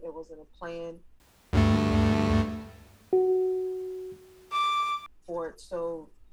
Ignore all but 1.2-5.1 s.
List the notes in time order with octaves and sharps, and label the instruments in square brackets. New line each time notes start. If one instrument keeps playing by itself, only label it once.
[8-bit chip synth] D2 G2 A3
[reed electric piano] F#4
[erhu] D6